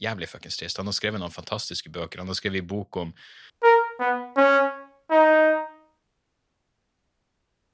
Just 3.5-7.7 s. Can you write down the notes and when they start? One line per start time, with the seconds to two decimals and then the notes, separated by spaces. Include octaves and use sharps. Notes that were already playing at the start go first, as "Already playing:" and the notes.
3.63 A#4
3.99 B3
4.36 C#4
5.10 D#4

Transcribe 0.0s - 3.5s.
Jævlig fuckings trist. Han har skrevet noen fantastiske bøker. Han har skrevet en bok om,